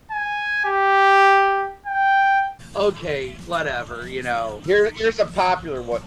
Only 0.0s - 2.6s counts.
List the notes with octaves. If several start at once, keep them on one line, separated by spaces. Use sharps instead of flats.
G#5
G4
G5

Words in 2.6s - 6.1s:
okay, whatever, you know. Here, here's a popular one.